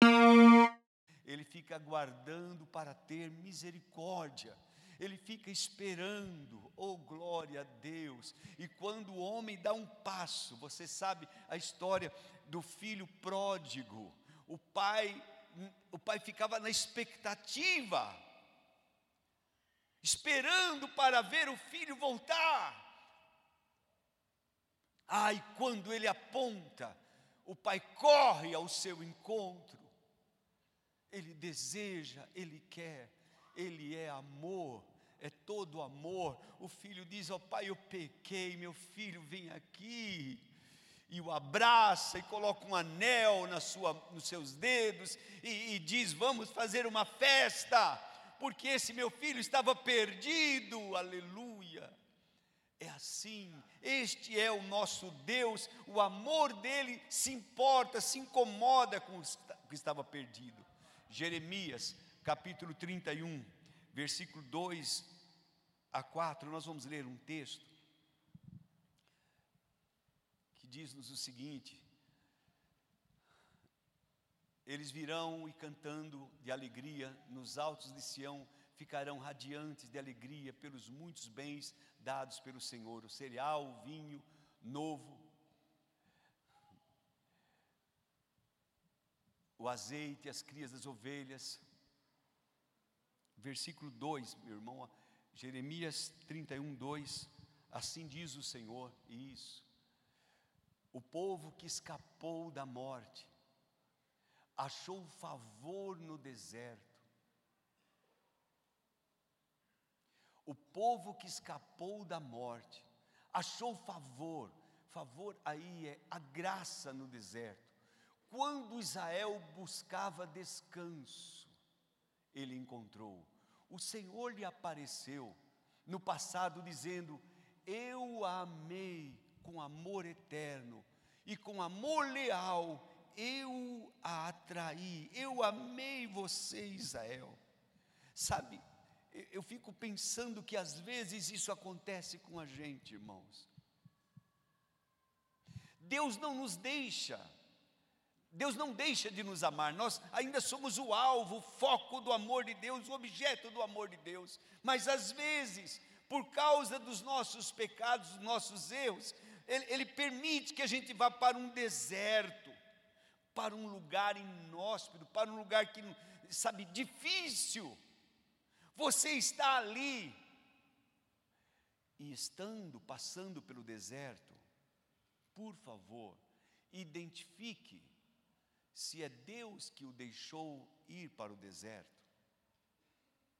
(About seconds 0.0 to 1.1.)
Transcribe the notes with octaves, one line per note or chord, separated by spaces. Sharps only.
A#3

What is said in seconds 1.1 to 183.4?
ele fica aguardando para ter misericórdia. Ele fica esperando, oh glória a Deus. E quando o homem dá um passo, você sabe a história do filho pródigo. O pai, o pai ficava na expectativa, esperando para ver o filho voltar. Ai, quando ele aponta, o pai corre ao seu encontro. Ele deseja, ele quer, ele é amor, é todo amor. O filho diz: oh, pai, eu pequei, meu filho, vem aqui. E o abraça e coloca um anel na sua, nos seus dedos e, e diz: Vamos fazer uma festa, porque esse meu filho estava perdido. Aleluia. É assim, este é o nosso Deus, o amor dele se importa, se incomoda com o que estava perdido. Jeremias, capítulo 31, versículo 2 a 4, nós vamos ler um texto que diz-nos o seguinte: Eles virão e cantando de alegria nos altos de Sião, ficarão radiantes de alegria pelos muitos bens dados pelo Senhor, o cereal, o vinho novo, o azeite, as crias das ovelhas. Versículo 2, meu irmão, Jeremias 31, 2. Assim diz o Senhor, isso. O povo que escapou da morte, achou favor no deserto, O povo que escapou da morte achou favor, favor aí é a graça no deserto. Quando Israel buscava descanso, ele encontrou. O Senhor lhe apareceu no passado dizendo: Eu a amei com amor eterno e com amor leal eu a atraí, eu amei você, Israel. Sabe, eu fico pensando que às vezes isso acontece com a gente, irmãos. Deus não nos deixa, Deus não deixa de nos amar, nós ainda somos o alvo, o foco do amor de Deus, o objeto do amor de Deus, mas às vezes, por causa dos nossos pecados, dos nossos erros, Ele, Ele permite que a gente vá para um deserto, para um lugar inóspito, para um lugar que, sabe, difícil, você está ali e estando, passando pelo deserto, por favor, identifique se é Deus que o deixou ir para o deserto.